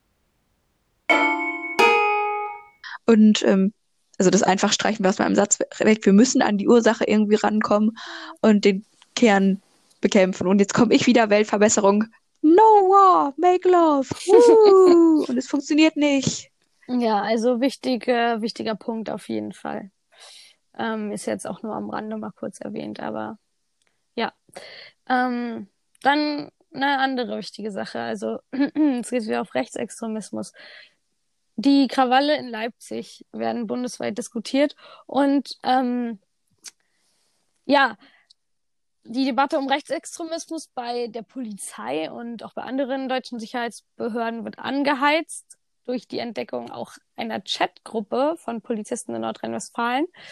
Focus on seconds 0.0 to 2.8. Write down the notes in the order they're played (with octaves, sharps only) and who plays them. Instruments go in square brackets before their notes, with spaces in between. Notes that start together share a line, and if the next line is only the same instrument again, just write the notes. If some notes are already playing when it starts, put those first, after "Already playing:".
[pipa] D4 E4 F4 [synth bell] C#7
[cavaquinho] G#4 [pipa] A#4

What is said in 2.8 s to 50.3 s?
Und ähm, also das einfach streichen wir aus meinem Satz weg. Wir müssen an die Ursache irgendwie rankommen und den Kern bekämpfen. Und jetzt komme ich wieder Weltverbesserung. No war, make love. und es funktioniert nicht. Ja, also wichtige, wichtiger Punkt auf jeden Fall. Ähm, ist jetzt auch nur am Rande mal kurz erwähnt, aber ja. Ähm, dann eine andere wichtige Sache. Also es geht wieder auf Rechtsextremismus. Die Krawalle in Leipzig werden bundesweit diskutiert und ähm, ja, die Debatte um Rechtsextremismus bei der Polizei und auch bei anderen deutschen Sicherheitsbehörden wird angeheizt durch die Entdeckung auch einer Chatgruppe von Polizisten in Nordrhein-Westfalen.